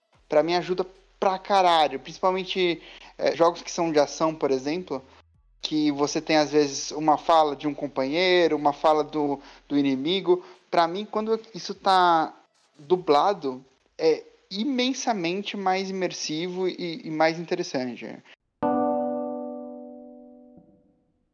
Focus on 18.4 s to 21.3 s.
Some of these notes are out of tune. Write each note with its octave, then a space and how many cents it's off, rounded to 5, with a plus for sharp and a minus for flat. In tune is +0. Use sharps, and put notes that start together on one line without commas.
B3 +5 D4 +0